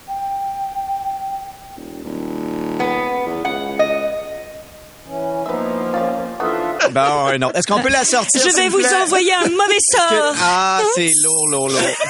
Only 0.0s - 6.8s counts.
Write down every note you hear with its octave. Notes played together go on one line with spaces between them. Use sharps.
G5
E1
D#1
B3
E2
C#2 F#5
D#5
E3 C#4
F3 A#3 B3 D#4 B4 E5
C#4 F4 G4 D5
E3 B3 D4 D#4 F4 F#4 A4 E5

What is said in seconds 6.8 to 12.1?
bon, un autre. Est-ce qu'on peut la sortir Je vais vous plaît? envoyer un mauvais sort. Ah, c'est lourd, lourd, lourd.